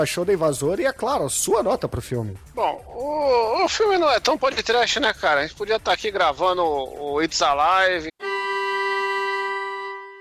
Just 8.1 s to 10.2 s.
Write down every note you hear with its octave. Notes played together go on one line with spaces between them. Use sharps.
G4 B5